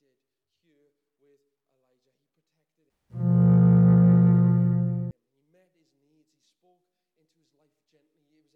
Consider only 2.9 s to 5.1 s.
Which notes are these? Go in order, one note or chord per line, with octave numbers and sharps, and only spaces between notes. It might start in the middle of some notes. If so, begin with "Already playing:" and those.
B2 F3